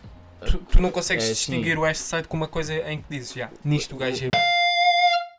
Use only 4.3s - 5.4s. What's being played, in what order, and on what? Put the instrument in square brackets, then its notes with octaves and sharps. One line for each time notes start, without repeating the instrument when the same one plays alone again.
[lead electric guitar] F5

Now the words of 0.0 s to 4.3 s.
tu, tu não consegues É, sim. distinguir o West Side com uma coisa em que dizes, já, nisto o gajo é